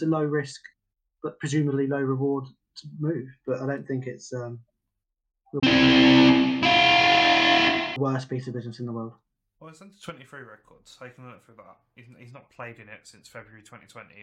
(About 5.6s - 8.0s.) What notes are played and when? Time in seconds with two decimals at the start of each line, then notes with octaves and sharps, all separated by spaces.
5.63 C4 E4
6.63 E4 F5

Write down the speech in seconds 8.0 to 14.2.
worst piece of business in the world. Well, it's under 23 records. Taking a look through that, he's, not played in it since February 2020,